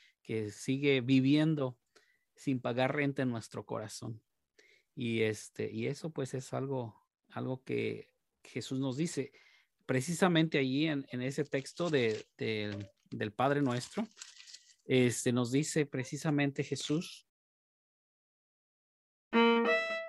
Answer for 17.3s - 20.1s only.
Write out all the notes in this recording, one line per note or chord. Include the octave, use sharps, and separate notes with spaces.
A#3
E5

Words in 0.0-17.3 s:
que sigue viviendo sin pagar renta en nuestro corazón. Y, este, y eso pues es algo, algo que Jesús nos dice precisamente allí en, en ese texto de, de- del Padre Nuestro. Este, nos dice precisamente Jesús,